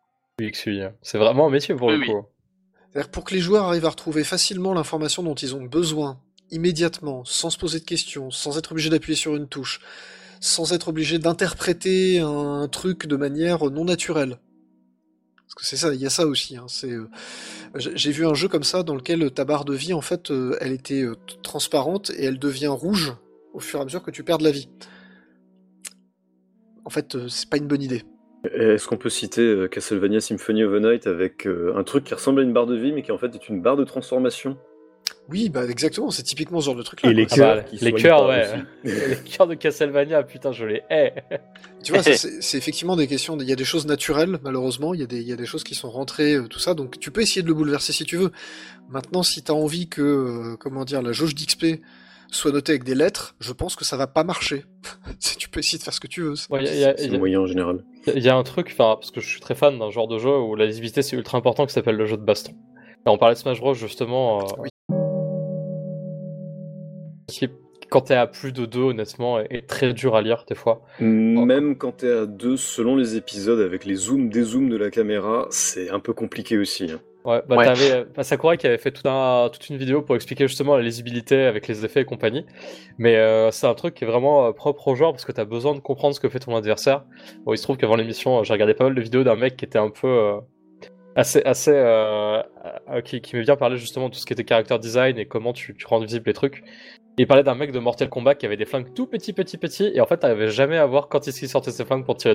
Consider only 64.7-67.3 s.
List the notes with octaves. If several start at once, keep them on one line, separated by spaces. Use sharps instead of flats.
D#3 G3 C#5